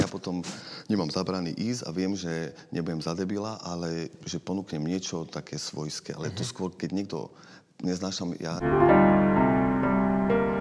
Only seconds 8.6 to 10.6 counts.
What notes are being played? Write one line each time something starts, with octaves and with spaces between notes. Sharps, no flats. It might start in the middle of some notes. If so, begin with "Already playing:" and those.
Already playing: D2 C3 F4
G4
F4
G3 D#4
C3
G3
A#3